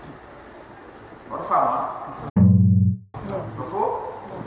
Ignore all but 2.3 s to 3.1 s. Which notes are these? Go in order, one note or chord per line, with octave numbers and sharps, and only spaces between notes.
G2 A#2 F#3 G#3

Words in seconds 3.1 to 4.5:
ففو